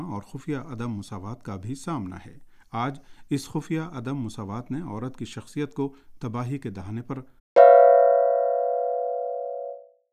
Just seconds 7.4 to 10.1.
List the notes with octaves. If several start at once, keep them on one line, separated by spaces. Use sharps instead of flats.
B4 C#5 E5 F5